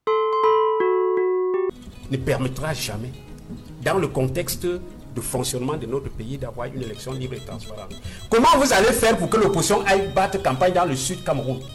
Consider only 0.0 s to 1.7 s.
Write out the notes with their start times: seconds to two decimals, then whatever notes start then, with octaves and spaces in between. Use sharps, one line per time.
0.07 A4 C6
0.33 C6
0.43 A4 B5
0.80 F#4
1.17 F#4
1.54 G4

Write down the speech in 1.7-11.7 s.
ne permettra jamais, dans le contexte de fonctionnement de notre pays, d'avoir une élection libre et transparente. Comment vous allez faire pour que l'opposition aille battre campagne dans le sud Cameroun,